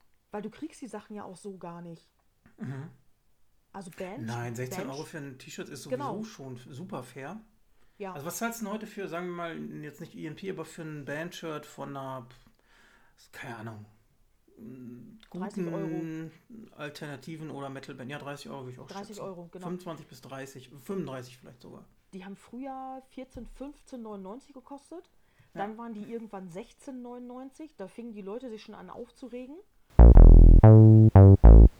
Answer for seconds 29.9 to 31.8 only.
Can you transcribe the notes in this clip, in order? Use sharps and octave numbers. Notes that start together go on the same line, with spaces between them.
A#1
E1
A2
G2
A1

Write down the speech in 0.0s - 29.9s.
weil du kriegst die Sachen ja auch so gar nicht. Also Band. Nein, 16 Band- Euro für ein T-Shirt ist sowieso Genau. schon super fair. Ja, Also was zahlst du denn heute für, sagen wir mal, jetzt nicht EMP, aber für ein Bandshirt von einer, keine Ahnung, m, 30 guten Alternativen oder Metalband? Ja, 30 Euro würde ich auch 30 schätzen. Euro, genau. 25 bis 30, 35 vielleicht sogar. Die haben früher 14, 15,99 gekostet. Dann waren die irgendwann 16,99. Da fingen die Leute sich schon an aufzuregen.